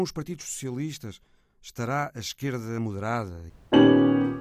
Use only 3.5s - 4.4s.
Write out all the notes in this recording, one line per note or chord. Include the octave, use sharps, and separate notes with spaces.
A#2 D#3 B3 C#4 G4 F#7